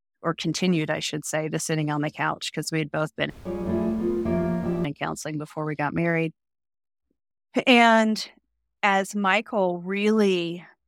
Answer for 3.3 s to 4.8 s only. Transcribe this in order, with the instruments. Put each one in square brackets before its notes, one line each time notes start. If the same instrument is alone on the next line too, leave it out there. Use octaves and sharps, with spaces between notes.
[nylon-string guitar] G3 F4 G#4 C#5
G3 A3 E4 F4 G#4
B3 F4
F3 A#3 F4 G4 C#5 E5
G2 F3 E4 G4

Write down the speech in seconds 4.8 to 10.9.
in counseling before we got married. And as Michael really